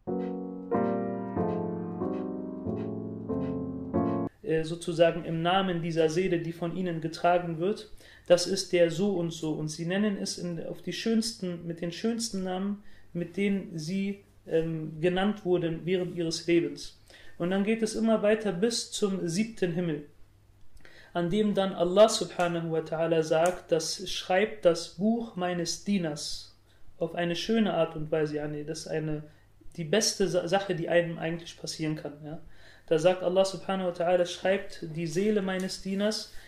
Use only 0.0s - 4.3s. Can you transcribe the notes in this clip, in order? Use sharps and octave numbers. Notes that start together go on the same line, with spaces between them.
F#3 A#3 C#4 F#4 B4
A#2 G3 C4 F4 A#4
G#2 F3 A3
G3 C4 D#4 F#4
A2 F3 G#3 C#4 F#4
F2 C#3 F#3 A3 C4
A2 F3 A#3 C#4 F4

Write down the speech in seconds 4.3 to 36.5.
sozusagen im Namen dieser Seele, die von ihnen getragen wird das ist der so und so. Und sie nennen es in, auf die schönsten, mit den schönsten Namen, mit denen sie ähm, genannt wurden während ihres Lebens. Und dann geht es immer weiter bis zum siebten Himmel. an dem dann Allah subhanahu wa ta'ala sagt, das schreibt das Buch meines Dieners auf eine schöne Art und Weise. Nee, das ist eine, die beste Sache, die einem eigentlich passieren kann. Ja. Da sagt Allah subhanahu wa ta'ala, schreibt die Seele meines Dieners